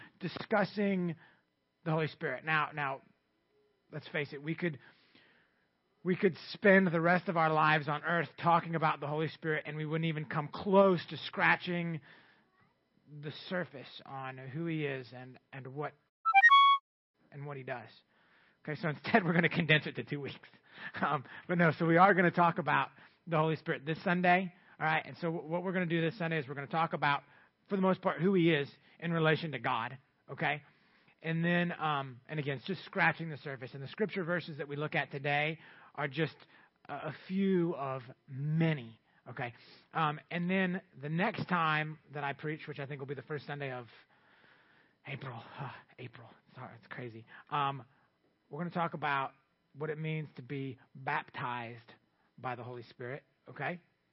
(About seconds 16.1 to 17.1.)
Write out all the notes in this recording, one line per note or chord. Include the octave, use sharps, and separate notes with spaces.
E6
G5
A#6
C#6